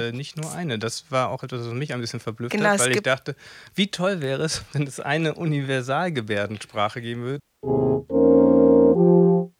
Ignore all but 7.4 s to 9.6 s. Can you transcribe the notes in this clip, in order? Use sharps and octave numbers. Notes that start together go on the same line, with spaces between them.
D#2 A2 C3 G#4
F2 A#3 C#4 D#4 A#4 C5
F3 G4